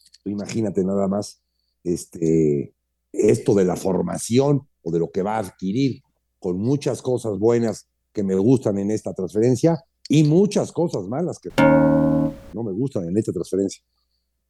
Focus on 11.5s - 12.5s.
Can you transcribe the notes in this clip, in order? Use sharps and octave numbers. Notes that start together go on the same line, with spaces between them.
D#2 C#4